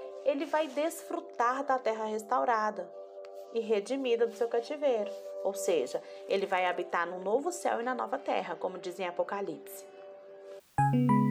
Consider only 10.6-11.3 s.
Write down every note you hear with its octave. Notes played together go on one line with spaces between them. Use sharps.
C#3 G#5
B3
G#3 B5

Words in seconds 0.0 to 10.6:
ele vai desfrutar da terra restaurada e redimida do seu cativeiro. Ou seja, ele vai habitar no novo céu e na nova terra, como diz em Apocalipse.